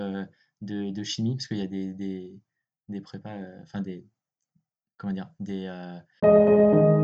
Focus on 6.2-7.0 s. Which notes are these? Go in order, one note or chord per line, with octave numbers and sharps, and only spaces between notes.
G#3 D#5
D#5
G#3 D#5
D#5
D#3 D#5